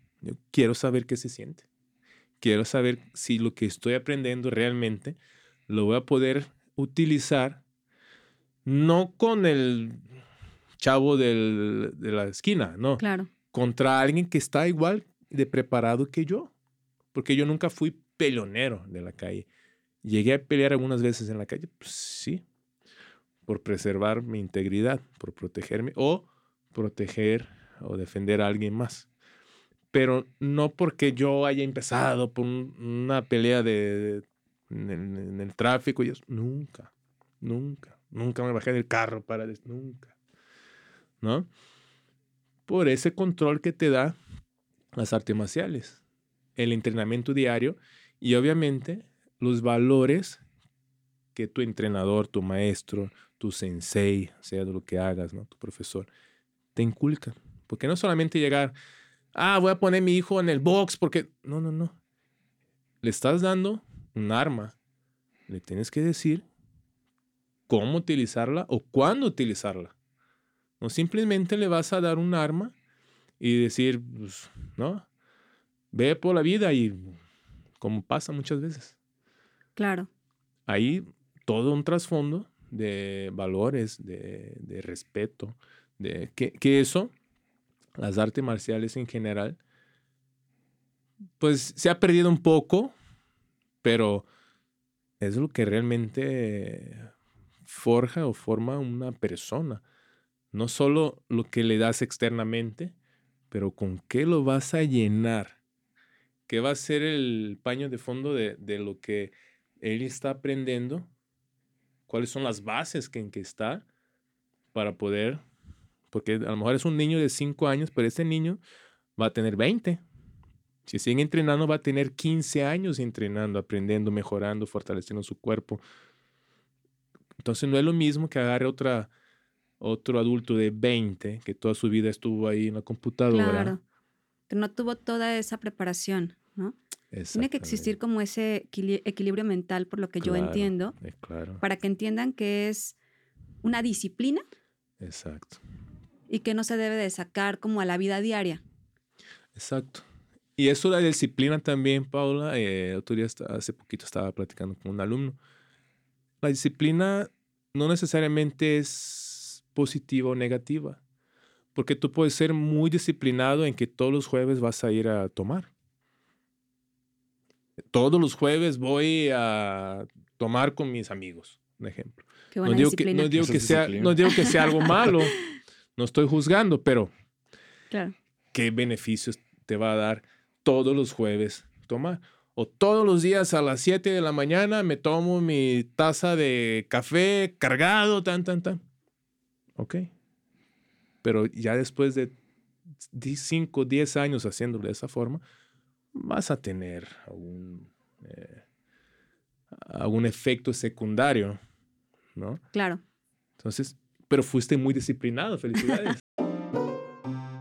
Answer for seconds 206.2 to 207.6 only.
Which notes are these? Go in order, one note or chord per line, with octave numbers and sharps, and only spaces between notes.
F3 G3 C4 D4 D#4
D3 B3 F#4 A#4 B4
C5
C3